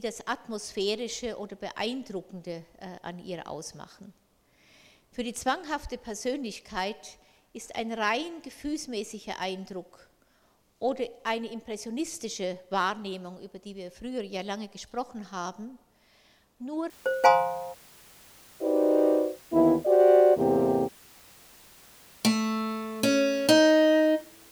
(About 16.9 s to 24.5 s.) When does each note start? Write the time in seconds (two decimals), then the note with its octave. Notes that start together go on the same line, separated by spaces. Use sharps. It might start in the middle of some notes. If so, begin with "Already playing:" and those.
17.06 C5
17.24 C5 F5 G#5 A#5 C6 D#6
18.61 D#4 F#4 G4 B4 C5 D5
19.52 D#2 E3 B3 E4
19.86 F#4 G4 C5 D5
20.37 E2 A2 C3 A#3 C4 G4
22.25 A3
23.03 C#4
23.49 D#4